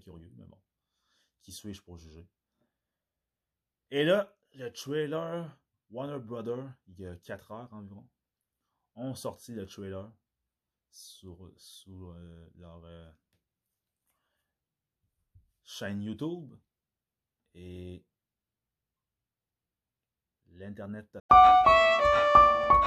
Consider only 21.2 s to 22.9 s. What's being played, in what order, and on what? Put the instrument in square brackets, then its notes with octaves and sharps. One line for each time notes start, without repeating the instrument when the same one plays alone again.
[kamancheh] F#5 [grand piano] D6
[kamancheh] E5 [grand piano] C#6
[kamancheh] D5
[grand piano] D6
C#6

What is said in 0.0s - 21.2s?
curieux, mais bon. Qui suis-je pour juger? Et là, le trailer Warner Brother, il y a 4 heures environ, ont sorti le trailer sur, sur euh, leur euh, chaîne YouTube. Et l'Internet